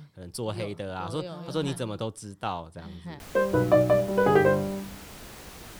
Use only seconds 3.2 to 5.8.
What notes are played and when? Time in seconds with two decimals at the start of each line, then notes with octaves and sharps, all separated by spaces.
3.35 G3 C5
3.53 B1 B4
3.72 B1 D5
3.90 G3 D5
4.08 G3
4.18 B4
4.26 G1 G#4
4.35 G4
4.44 G3 C5